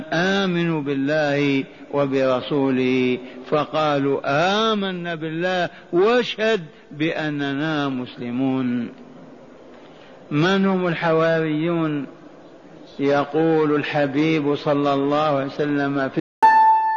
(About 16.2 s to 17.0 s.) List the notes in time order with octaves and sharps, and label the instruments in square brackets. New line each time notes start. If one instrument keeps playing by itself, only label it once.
[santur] A5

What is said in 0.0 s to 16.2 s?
آمنوا بالله وبرسوله. فقالوا آمنا بالله واشهد بأننا مسلمون. من هم الحواريون؟ يقول الحبيب صلى الله عليه وسلم في